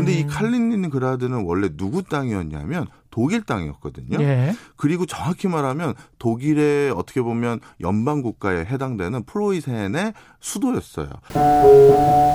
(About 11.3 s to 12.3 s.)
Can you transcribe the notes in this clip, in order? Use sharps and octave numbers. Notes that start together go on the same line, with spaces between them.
D3
C#3
D3
D3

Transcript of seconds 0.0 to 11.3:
근데 이 칼리닝그라드는 원래 누구 땅이었냐면 독일 땅이었거든요. 예. 그리고 정확히 말하면 독일의 어떻게 보면 연방 국가에 해당되는 프로이센의 수도였어요.